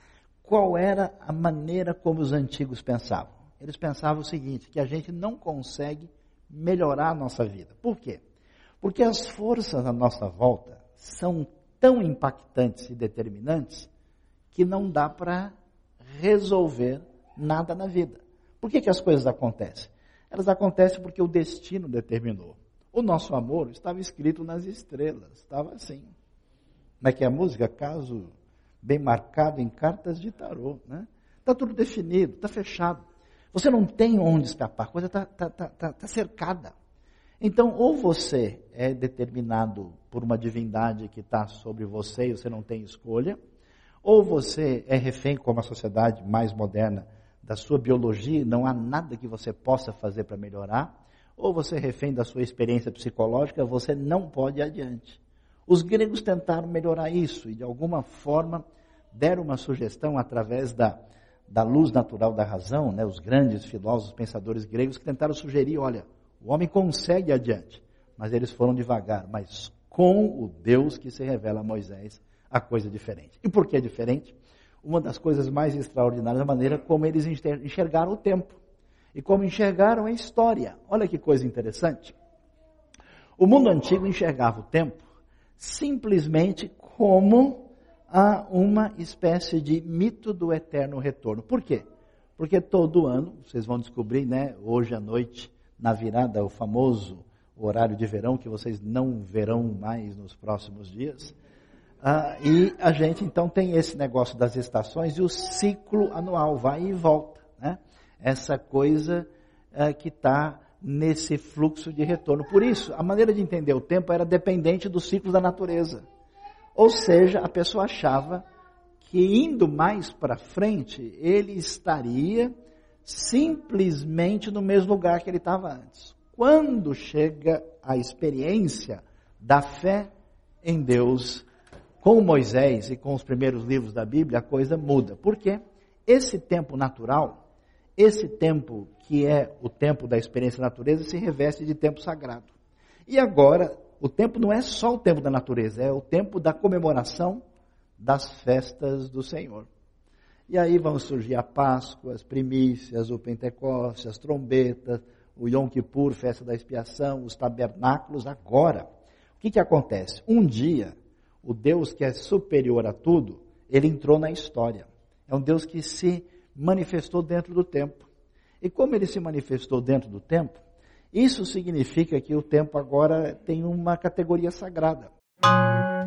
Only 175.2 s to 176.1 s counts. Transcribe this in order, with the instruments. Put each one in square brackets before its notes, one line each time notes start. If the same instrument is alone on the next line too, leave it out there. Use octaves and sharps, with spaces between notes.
[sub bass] A#2 [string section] F#3 [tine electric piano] C#5 G#5 F#6 [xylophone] C6 D#6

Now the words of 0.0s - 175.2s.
Qual era a maneira como os antigos pensavam? Eles pensavam o seguinte, que a gente não consegue melhorar a nossa vida. Por quê? Porque as forças à nossa volta são tão impactantes e determinantes que não dá para resolver nada na vida. Por que, que as coisas acontecem? Elas acontecem porque o destino determinou. O nosso amor estava escrito nas estrelas, estava assim. Como é que é a música? Caso bem marcado em cartas de tarô, né? Está tudo definido, está fechado. Você não tem onde escapar, a coisa está tá, tá, tá, tá cercada. Então, ou você é determinado por uma divindade que está sobre você e você não tem escolha, ou você é refém, como a sociedade mais moderna, da sua biologia, não há nada que você possa fazer para melhorar, ou você é refém da sua experiência psicológica, você não pode ir adiante. Os gregos tentaram melhorar isso e, de alguma forma, deram uma sugestão através da, da luz natural da razão, né? os grandes filósofos, pensadores gregos, que tentaram sugerir: olha, o homem consegue adiante, mas eles foram devagar. Mas com o Deus que se revela a Moisés, a coisa é diferente. E por que é diferente? Uma das coisas mais extraordinárias é a maneira como eles enxergaram o tempo e como enxergaram a história. Olha que coisa interessante. O mundo antigo enxergava o tempo simplesmente como a uma espécie de mito do eterno retorno. Por quê? Porque todo ano, vocês vão descobrir, né, hoje à noite, na virada, o famoso horário de verão, que vocês não verão mais nos próximos dias. Ah, e a gente então tem esse negócio das estações e o ciclo anual vai e volta. Né? Essa coisa uh, que está nesse fluxo de retorno. Por isso, a maneira de entender o tempo era dependente dos ciclos da natureza. Ou seja, a pessoa achava que indo mais para frente, ele estaria simplesmente no mesmo lugar que ele estava antes. Quando chega a experiência da fé em Deus, com Moisés e com os primeiros livros da Bíblia, a coisa muda. Por quê? Esse tempo natural, esse tempo, que é o tempo da experiência da natureza, se reveste de tempo sagrado. E agora, o tempo não é só o tempo da natureza, é o tempo da comemoração das festas do Senhor. E aí vão surgir a Páscoa, as primícias, o Pentecostes, as trombetas, o Yom Kippur, festa da expiação, os tabernáculos. Agora, o que, que acontece? Um dia, o Deus que é superior a tudo, ele entrou na história. É um Deus que se manifestou dentro do tempo. E como ele se manifestou dentro do tempo, isso significa que o tempo agora tem uma categoria sagrada.